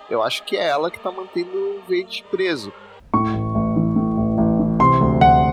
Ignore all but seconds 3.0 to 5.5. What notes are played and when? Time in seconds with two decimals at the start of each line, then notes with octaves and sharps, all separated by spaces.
3.14 A2 C#6
3.34 A1
3.55 A1
3.76 E3
3.96 A2
4.17 A1
4.38 A1
4.59 E3
4.80 C3 C6
5.01 D2
5.21 D2 F#5